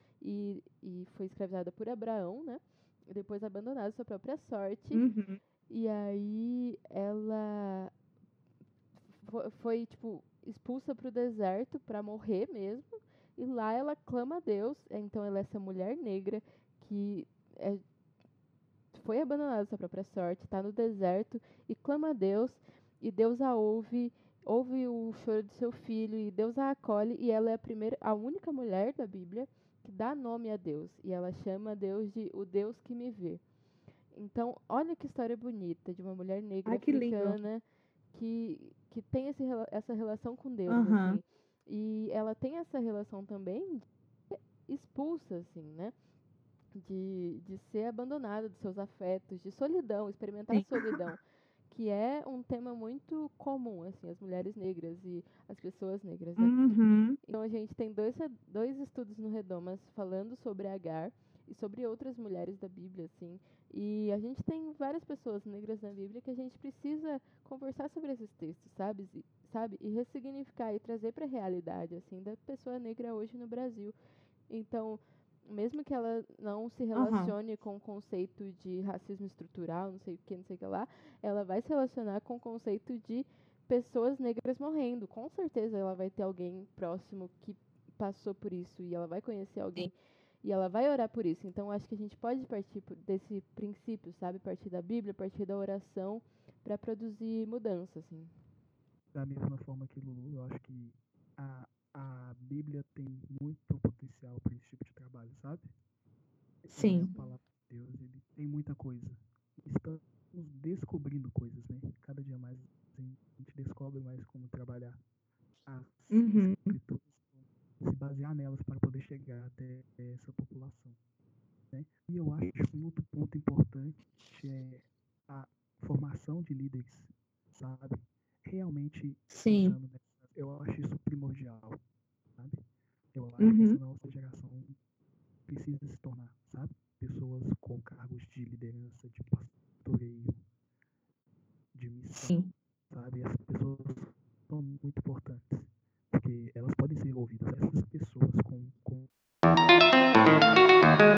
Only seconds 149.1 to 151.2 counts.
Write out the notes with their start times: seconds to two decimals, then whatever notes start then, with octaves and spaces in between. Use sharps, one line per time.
149.43 E2
149.57 A#5
149.69 F4
149.81 E5
149.93 C4
150.15 A2
150.27 D#3
150.42 F5
150.56 F#4
150.69 F#4
150.83 D#2
151.00 G#3